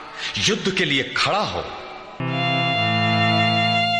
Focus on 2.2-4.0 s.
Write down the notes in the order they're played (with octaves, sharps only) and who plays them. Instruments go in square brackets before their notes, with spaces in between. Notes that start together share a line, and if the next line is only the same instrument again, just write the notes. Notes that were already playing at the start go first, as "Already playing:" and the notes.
Already playing: [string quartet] C3 E3
F5
A2 E3